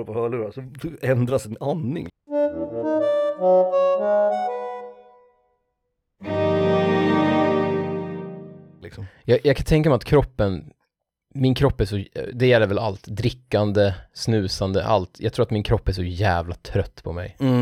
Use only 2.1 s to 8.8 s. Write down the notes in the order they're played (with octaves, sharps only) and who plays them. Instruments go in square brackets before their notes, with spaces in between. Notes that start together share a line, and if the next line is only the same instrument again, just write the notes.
[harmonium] D4
E2
A#2
D#4
D5
F#3
C#5
G#3
F#5
B4
[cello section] G2 D3 F3 A#3 D#4 G4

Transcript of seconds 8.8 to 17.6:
liksom. Jag, jag kan tänka mig att kroppen, min kropp är så, det gäller väl allt, drickande, snusande, allt. Jag tror att min kropp är så jävla trött på mig.